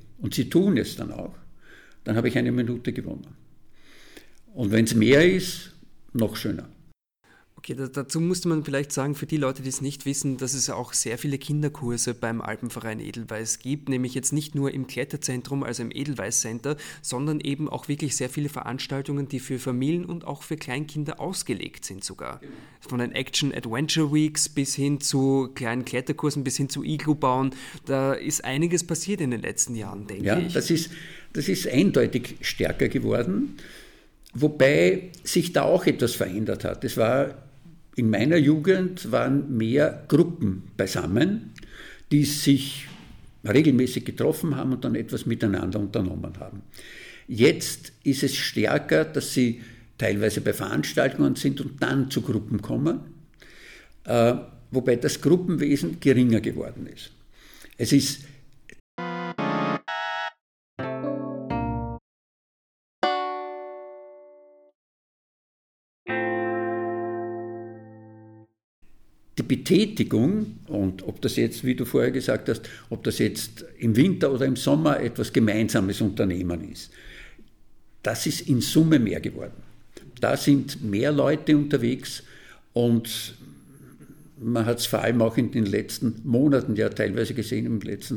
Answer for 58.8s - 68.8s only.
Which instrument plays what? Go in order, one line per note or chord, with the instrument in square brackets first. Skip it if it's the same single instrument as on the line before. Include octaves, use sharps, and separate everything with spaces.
[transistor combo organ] F3 B3
D3 F3 G#3 A3 C#4 D#4
E5 F#5 G#5 A#5
[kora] C3 A3
[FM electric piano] D4 C#5
[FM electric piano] C2 A#2 D4 [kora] A#3
[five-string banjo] D4 F#4
[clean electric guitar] A2 C4 [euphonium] F4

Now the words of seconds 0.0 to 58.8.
und sie tun es dann auch, dann habe ich eine Minute gewonnen. Und wenn es mehr ist, noch schöner. Okay, dazu musste man vielleicht sagen, für die Leute, die es nicht wissen, dass es auch sehr viele Kinderkurse beim Alpenverein Edelweiß gibt, nämlich jetzt nicht nur im Kletterzentrum, also im Edelweiß Center, sondern eben auch wirklich sehr viele Veranstaltungen, die für Familien und auch für Kleinkinder ausgelegt sind sogar. Von den Action Adventure Weeks bis hin zu kleinen Kletterkursen, bis hin zu Iglu bauen, da ist einiges passiert in den letzten Jahren, denke ja, ich. Ja, das ist, das ist eindeutig stärker geworden. Wobei sich da auch etwas verändert hat. Es war in meiner Jugend waren mehr Gruppen beisammen, die sich regelmäßig getroffen haben und dann etwas miteinander unternommen haben. Jetzt ist es stärker, dass sie teilweise bei Veranstaltungen sind und dann zu Gruppen kommen, äh, wobei das Gruppenwesen geringer geworden ist. Es ist